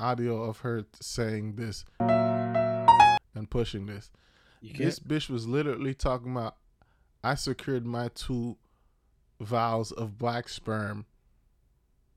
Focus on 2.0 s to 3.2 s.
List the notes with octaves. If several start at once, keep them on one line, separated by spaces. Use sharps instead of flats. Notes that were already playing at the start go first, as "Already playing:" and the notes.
Already playing: A#2 F#3 A#3
E5
E5
A#5
G#5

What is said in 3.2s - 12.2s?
and pushing this. This bitch was literally talking about I secured my two vials of black sperm.